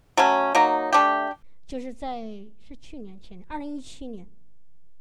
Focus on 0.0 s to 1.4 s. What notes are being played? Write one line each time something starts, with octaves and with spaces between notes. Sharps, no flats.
F#3 A3 C#4
F#3 A#3 D#4
A3 D4 G4